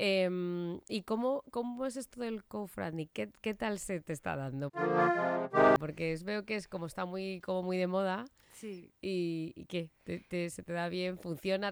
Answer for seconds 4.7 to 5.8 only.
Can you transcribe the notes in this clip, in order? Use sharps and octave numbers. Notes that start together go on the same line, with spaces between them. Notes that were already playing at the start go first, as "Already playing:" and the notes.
D3 F3 A#3 F4
F4
C3 F3 G#3
C3 D#3 G#3 G4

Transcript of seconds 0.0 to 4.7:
Em, ¿Y cómo, cómo es esto del co-funding? ¿Qué, ¿Qué tal se te está dando?